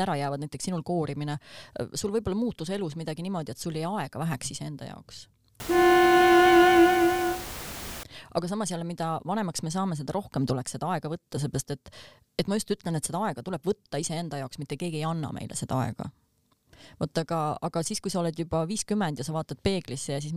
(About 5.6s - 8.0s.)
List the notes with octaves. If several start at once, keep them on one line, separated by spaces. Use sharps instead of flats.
F4 F#5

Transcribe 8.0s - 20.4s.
Aga samas jälle, mida vanemaks me saame, seda rohkem tuleks seda aega võtta, seepärast et et ma just ütlen, et seda aega tuleb võtta iseenda jaoks, mitte keegi ei anna meile seda aega vot aga, aga siis, kui sa oled juba viiskümmend ja sa vaatad peeglisse ja siis